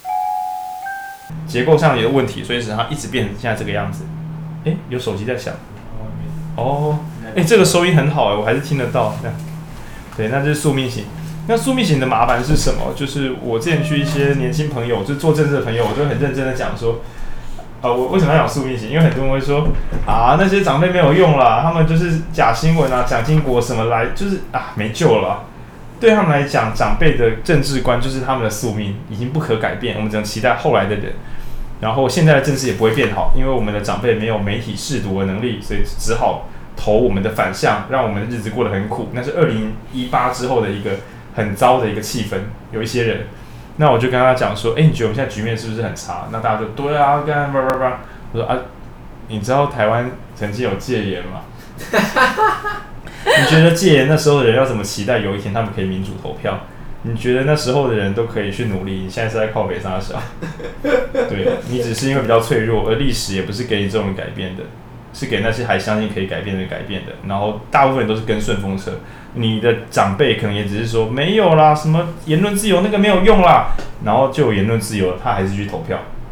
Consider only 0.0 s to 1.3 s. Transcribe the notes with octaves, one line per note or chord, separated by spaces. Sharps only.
F#5 G#5
G5 G6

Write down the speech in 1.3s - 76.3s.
结构上有问题，所以使它一直变成现在这个样子。哎、欸，有手机在响。哦，哎、欸，这个收音很好哎，我还是听得到。对，那就是宿命型。那宿命型的麻烦是什么？就是我之前去一些年轻朋友，就做政治的朋友，我就很认真的讲说，呃，我为什么要讲宿命型？因为很多人会说啊，那些长辈没有用啦，他们就是假新闻啊，蒋经国什么来，就是啊，没救了。对他们来讲，长辈的政治观就是他们的宿命，已经不可改变，我们只能期待后来的人。然后现在的政治也不会变好，因为我们的长辈没有媒体试读的能力，所以只好投我们的反向，让我们的日子过得很苦。那是二零一八之后的一个很糟的一个气氛。有一些人，那我就跟他讲说：“哎，你觉得我们现在局面是不是很差？”那大家就对啊，干叭叭叭。我说啊，你知道台湾曾经有戒严吗？你觉得戒严那时候的人要怎么期待有一天他们可以民主投票？你觉得那时候的人都可以去努力，你现在是在靠北上小？对，你只是因为比较脆弱，而历史也不是给你这种改变的，是给那些还相信可以改变的人改变的。然后大部分人都是跟顺风车，你的长辈可能也只是说没有啦，什么言论自由那个没有用啦，然后就有言论自由了，他还是去投票。